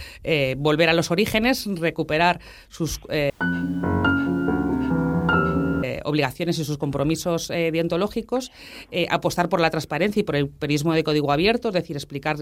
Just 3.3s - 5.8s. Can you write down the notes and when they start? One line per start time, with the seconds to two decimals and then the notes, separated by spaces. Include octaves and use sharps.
3.41 F2 F#6
3.62 C#3
3.83 F#1
4.05 C#3 F6
4.26 F3
4.48 D2
4.69 C3
4.90 E3
5.12 F2
5.29 F6
5.33 D#2 E6
5.55 C#3